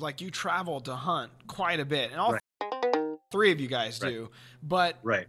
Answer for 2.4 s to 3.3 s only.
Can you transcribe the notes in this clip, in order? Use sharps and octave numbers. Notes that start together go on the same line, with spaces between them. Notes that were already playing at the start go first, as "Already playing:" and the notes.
G#3
C4
B3
D#3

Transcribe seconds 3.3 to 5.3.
three of you guys Right. do. But Right.